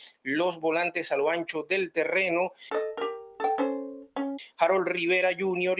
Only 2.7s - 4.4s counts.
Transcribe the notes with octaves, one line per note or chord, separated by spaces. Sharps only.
A4 D#5
G4 A#4
A4 G5
C#4 A4 C5
C#4